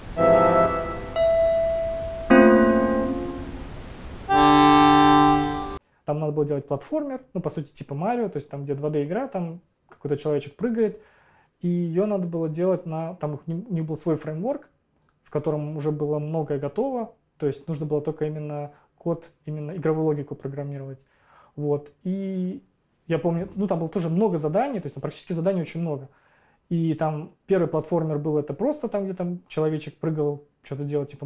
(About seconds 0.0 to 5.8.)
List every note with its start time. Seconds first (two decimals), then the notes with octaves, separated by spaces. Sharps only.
0.17 G#2 C3 E3 F3 E5
1.16 E5
2.30 A3 A#3 C4 C#4 F4 C5
4.30 D3 G4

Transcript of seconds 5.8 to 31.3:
там надо было делать платформер, ну, по сути, типа Марио, то есть там, где 2D игра, там какой-то человечек прыгает, и ее надо было делать на, там у них был свой фреймворк, в котором уже было многое готово, то есть нужно было только именно код, именно игровую логику программировать. Вот. И я помню, ну там было тоже много заданий, то есть ну, практически заданий очень много. И там первый платформер был это просто там, где там человечек прыгал, что-то делал, типа